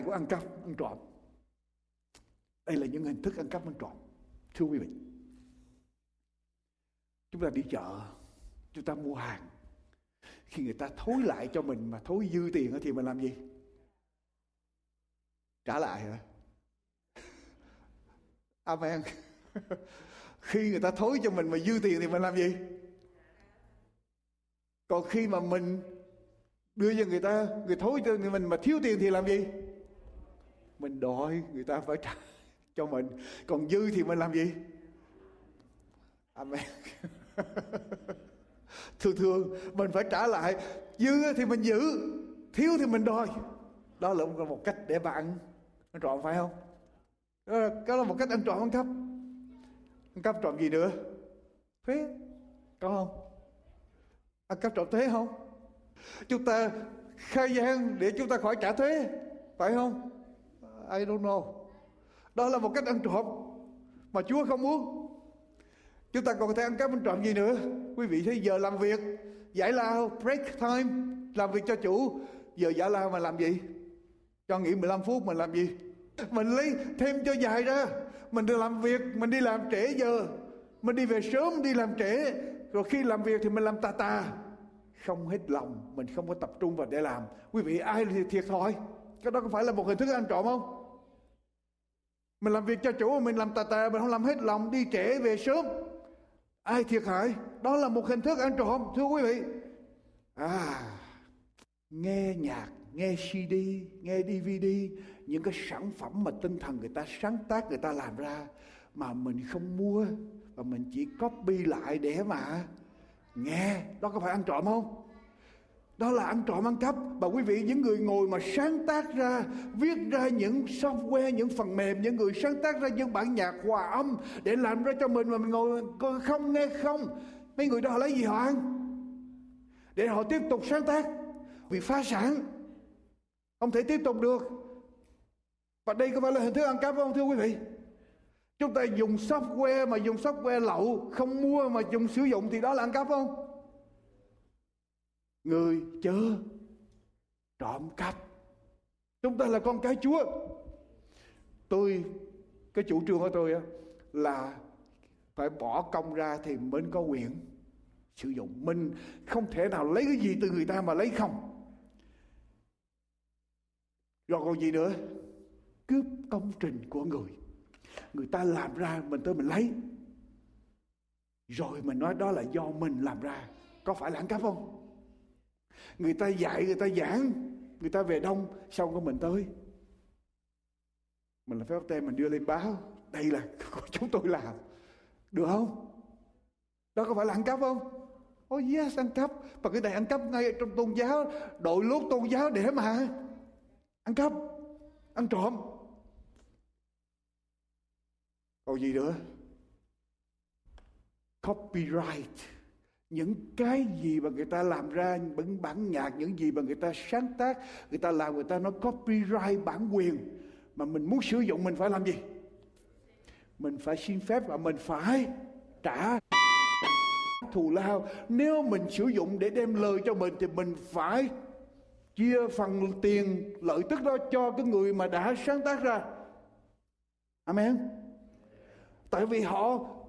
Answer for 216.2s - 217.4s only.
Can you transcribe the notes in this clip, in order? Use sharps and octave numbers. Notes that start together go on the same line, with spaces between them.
B5 D6
C#6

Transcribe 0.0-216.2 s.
của ăn cắp ăn trộm. Đây là những hình thức ăn cắp ăn trộm. Thưa quý vị, chúng ta đi chợ, chúng ta mua hàng. Khi người ta thối lại cho mình mà thối dư tiền thì mình làm gì? Trả lại hả? Amen. Khi người ta thối cho mình mà dư tiền thì mình làm gì? Còn khi mà mình đưa cho người ta, người thối cho người mình mà thiếu tiền thì làm gì? Mình đòi người ta phải trả cho mình. Còn dư thì mình làm gì? Amen. Thường thường mình phải trả lại. Dư thì mình giữ, thiếu thì mình đòi. Đó là một cách để bạn ăn trộm phải không? Ờ, đó là một cách ăn trộm ăn cắp ăn cắp trộm gì nữa? Thuế có không? À, ăn cắp trộm thuế không? Chúng ta khai gian để chúng ta khỏi trả thuế, phải không? I don't know. Đó là một cách ăn trộm mà Chúa không muốn. Chúng ta còn có thể ăn cắp ăn trộm gì nữa? Quý vị thấy giờ làm việc, giải lao, break time, làm việc cho chủ. Giờ giải lao mà làm gì? Cho nghỉ 15 phút mình làm gì? Mình lấy thêm cho dài ra. Mình đi làm việc, mình đi làm trễ giờ. Mình đi về sớm, đi làm trễ rồi khi làm việc thì mình làm tà tà. Không hết lòng, mình không có tập trung vào để làm. Quý vị, ai thì thiệt thòi? Cái đó có phải là một hình thức ăn trộm không? Mình làm việc cho chủ mình làm tà tà, mình không làm hết lòng, đi trễ về sớm. Ai thiệt hại? Đó là một hình thức ăn trộm, thưa quý vị. À nghe nhạc, nghe CD nghe DVD những cái sản phẩm mà tinh thần người ta sáng tác, người ta làm ra mà mình không mua và mình chỉ copy lại để mà nghe. Đó có phải ăn trộm không? Đó là ăn trộm ăn cắp. Và quý vị, những người ngồi mà sáng tác ra, viết ra những software, những phần mềm, những người sáng tác ra những bản nhạc hòa âm để làm ra cho mình mà mình ngồi không, nghe không, mấy người đó họ lấy gì họ ăn? Để họ tiếp tục sáng tác. Vì phá sản. Không thể tiếp tục được. Và đây có phải là hình thức ăn cắp không, thưa quý vị? Chúng ta dùng software mà dùng software lậu, không mua mà dùng sử dụng thì đó là ăn cắp không? Người chớ trộm cắp. Chúng ta là con cái chúa. Tôi, cái chủ trương của tôi là phải bỏ công ra thì mình có quyền sử dụng. Mình không thể nào lấy cái gì từ người ta mà lấy không. Rồi còn gì nữa? Cướp công trình của người người ta làm ra mình tới mình lấy. Rồi mình nói đó là do mình làm ra. Có phải là ăn cắp không? Người ta dạy, người ta giảng, người ta về đông, xong có mình tới. Mình là phép tem mình đưa lên báo. Đây là chúng tôi làm. Được không? Đó có phải là ăn cắp không? Oh yes, ăn cắp. Và cái này ăn cắp ngay trong tôn giáo. Đội lốt tôn giáo để mà. Ăn cắp. Ăn trộm còn gì nữa? Copyright. Những cái gì mà người ta làm ra, những bản nhạc, những gì mà người ta sáng tác, người ta làm, người ta nói copyright bản quyền. Mà mình muốn sử dụng mình phải làm gì? Mình phải xin phép và mình phải trả